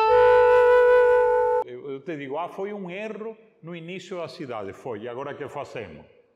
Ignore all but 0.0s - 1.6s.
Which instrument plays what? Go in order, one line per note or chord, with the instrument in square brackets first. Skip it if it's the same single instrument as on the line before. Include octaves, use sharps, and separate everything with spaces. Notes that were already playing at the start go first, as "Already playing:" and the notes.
Already playing: [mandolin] A4
[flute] B4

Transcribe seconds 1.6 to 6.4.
eu te digo, ah, foi um erro no início da cidade, foi, e agora que fazemos?